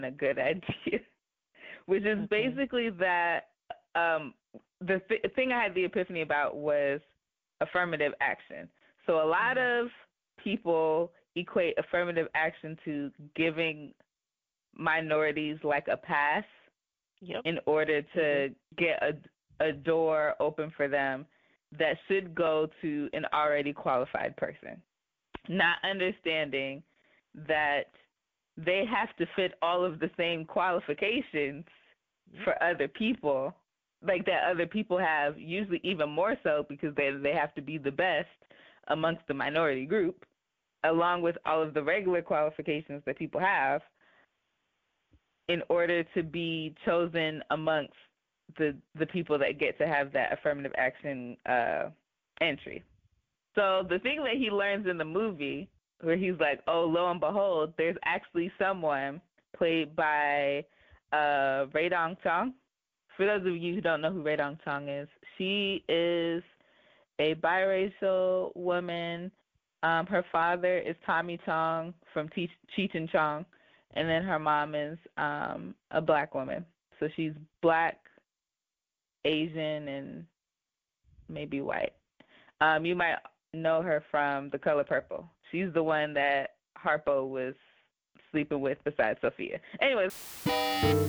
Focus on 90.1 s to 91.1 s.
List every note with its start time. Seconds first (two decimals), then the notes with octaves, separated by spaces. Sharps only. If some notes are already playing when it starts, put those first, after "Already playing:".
90.47 D4 B4 D#5 G5
90.82 G2 D#3 A4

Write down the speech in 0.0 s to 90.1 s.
a good idea. Which is Okay. basically that um, the th- thing I had the epiphany about was affirmative action. So a lot Mhm. of people equate affirmative action to giving minorities like a pass Yep. in order to get a a door open for them that should go to an already qualified person. Not understanding that they have to fit all of the same qualifications mm-hmm. for other people, like that other people have, usually even more so because they they have to be the best amongst the minority group, along with all of the regular qualifications that people have, in order to be chosen amongst the the people that get to have that affirmative action uh, entry. So the thing that he learns in the movie, where he's like, "Oh, lo and behold, there's actually someone played by uh, Rae Dawn Chong. For those of you who don't know who Rae Dawn Chong is, she is a biracial woman. Um, her father is Tommy Chong from Cheech and Chong, and then her mom is um, a black woman. So she's black, Asian, and maybe white. Um, you might know her from The Color Purple. She's the one that Harpo was sleeping with besides Sofia. Anyways,